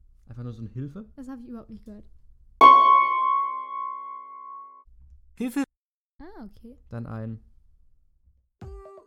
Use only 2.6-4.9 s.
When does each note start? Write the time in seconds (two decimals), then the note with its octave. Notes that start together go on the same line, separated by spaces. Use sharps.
2.61 C6 C#6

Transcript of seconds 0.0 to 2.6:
einfach nur so eine Hilfe. Das habe ich überhaupt nicht gehört.